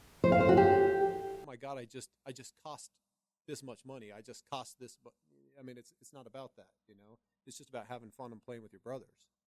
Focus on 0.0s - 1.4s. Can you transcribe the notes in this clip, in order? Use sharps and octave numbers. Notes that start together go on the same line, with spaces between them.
C5
F5
C5
F#4
G4